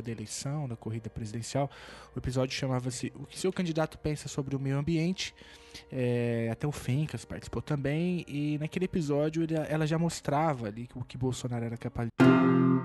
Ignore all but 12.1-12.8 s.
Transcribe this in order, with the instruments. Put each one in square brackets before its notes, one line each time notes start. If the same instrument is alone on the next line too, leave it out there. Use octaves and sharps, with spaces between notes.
[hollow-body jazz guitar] C3 F3 F4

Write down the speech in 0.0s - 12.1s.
da eleição, da corrida presidencial. O episódio chamava-se O que seu candidato pensa sobre o meio ambiente. É, até o Fencas participou também. E naquele episódio ele, ela já mostrava ali o que Bolsonaro era capaz